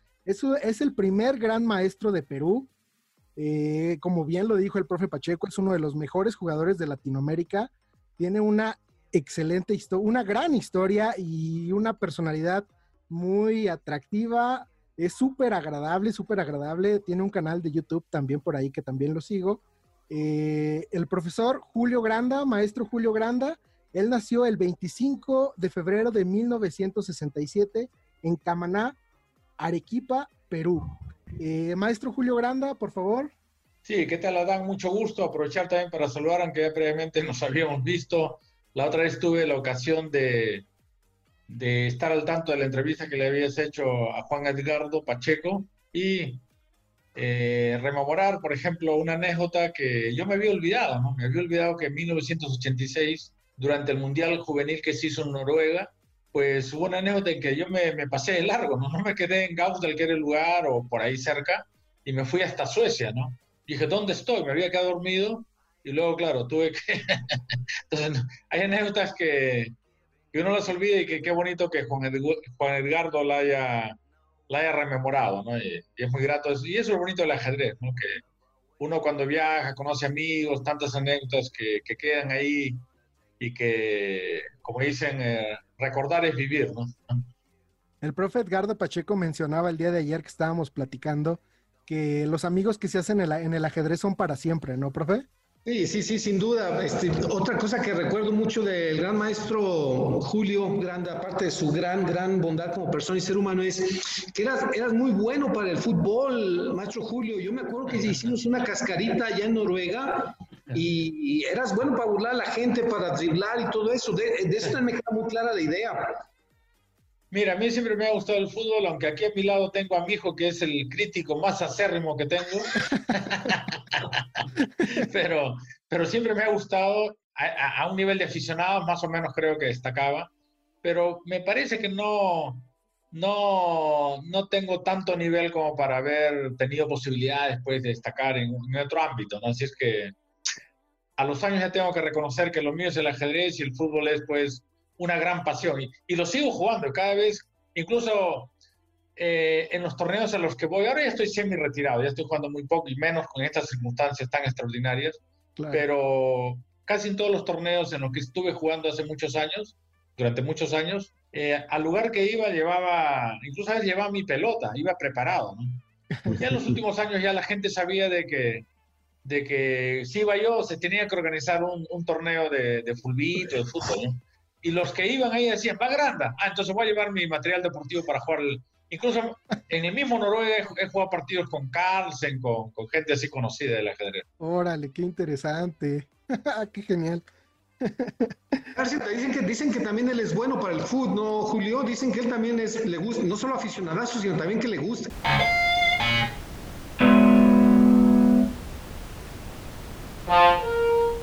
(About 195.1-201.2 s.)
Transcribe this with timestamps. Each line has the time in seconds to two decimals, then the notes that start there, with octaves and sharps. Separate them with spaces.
195.25 C#2
195.40 F5
196.00 A#2
197.00 F#3 G#3 B3 B4 D5 E5
200.28 F3
200.60 A#4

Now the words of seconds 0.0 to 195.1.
Es, es el primer gran maestro de Perú. Eh, como bien lo dijo el profe Pacheco, es uno de los mejores jugadores de Latinoamérica. Tiene una excelente historia, una gran historia y una personalidad muy atractiva. Es súper agradable, súper agradable. Tiene un canal de YouTube también por ahí que también lo sigo. Eh, el profesor Julio Granda, maestro Julio Granda, él nació el 25 de febrero de 1967 en Camaná, Arequipa, Perú. Eh, maestro Julio Granda, por favor. Sí, ¿qué tal, Adán? Mucho gusto. Aprovechar también para saludar, aunque ya previamente nos habíamos visto. La otra vez tuve la ocasión de, de estar al tanto de la entrevista que le habías hecho a Juan Edgardo Pacheco y eh, rememorar, por ejemplo, una anécdota que yo me había olvidado, ¿no? Me había olvidado que en 1986, durante el Mundial Juvenil que se hizo en Noruega, pues hubo una anécdota en que yo me, me pasé largo, ¿no? No me quedé en Gausdal, que era el lugar, o por ahí cerca, y me fui hasta Suecia, ¿no? Dije, ¿dónde estoy? Me había quedado dormido, y luego, claro, tuve que... Entonces, hay anécdotas que, que uno las olvida y que qué bonito que Juan, Juan Edgardo la haya la haya rememorado, ¿no? Y, es muy grato. Y eso es lo bonito del ajedrez, ¿no? Que uno cuando viaja conoce amigos, tantas anécdotas que, que quedan ahí y que, como dicen, eh, recordar es vivir, ¿no? El profe Edgardo Pacheco mencionaba el día de ayer que estábamos platicando que los amigos que se hacen en, en el ajedrez son para siempre, ¿no, profe? Sí, sí, sí, sin duda. Este, otra cosa que recuerdo mucho del gran maestro Julio Grande, aparte de su gran, gran bondad como persona y ser humano, es que eras, eras muy bueno para el fútbol, maestro Julio. Yo me acuerdo que hicimos una cascarita allá en Noruega y, eras bueno para burlar a la gente, para driblar y todo eso. De, de eso me queda muy clara la idea. Mira, a mí siempre me ha gustado el fútbol, aunque aquí a mi lado tengo a mi hijo que es el crítico más acérrimo que tengo. pero, pero siempre me ha gustado a, un nivel de aficionados, más o menos creo que destacaba. Pero me parece que no, no, no tengo tanto nivel como para haber tenido posibilidades después de destacar en, en, otro ámbito. ¿no? Así es que a los años ya tengo que reconocer que lo mío es el ajedrez y el fútbol es pues una gran pasión y, lo sigo jugando cada vez, incluso eh, en los torneos a los que voy, ahora ya estoy semi retirado, ya estoy jugando muy poco y menos con estas circunstancias tan extraordinarias, pero casi en todos los torneos en los que estuve jugando hace muchos años, durante muchos años, eh, al lugar que iba llevaba, incluso a veces llevaba mi pelota, iba preparado. Ya en los últimos años ya la gente sabía de que, de que si iba yo, se tenía que organizar un, un torneo de, de fulbito, de fútbol. ¿no? y los que iban ahí decían, va grande, ah, entonces voy a llevar mi material deportivo para jugar. Incluso en el mismo Noruega he, jugado partidos con Carlsen, con, con, gente así conocida del ajedrez. Órale, qué interesante. qué genial. Dicen que, dicen que también él es bueno para el fútbol, ¿no, Julio? Dicen que él también es, le gusta, no solo aficionadazo, sino también que le gusta,